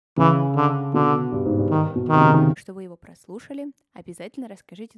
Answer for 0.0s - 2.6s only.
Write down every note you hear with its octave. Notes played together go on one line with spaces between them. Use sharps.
C#3 E3
D3
B2 D3
G2
G#2
G2
D#3
B2
C3 D#3
C#3
D#3